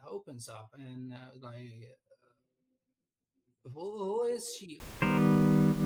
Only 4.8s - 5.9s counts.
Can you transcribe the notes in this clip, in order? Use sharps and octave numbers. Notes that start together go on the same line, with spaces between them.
D#3 G3 B3 A#4 C5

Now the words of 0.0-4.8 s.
opens up, and uh, like who is she?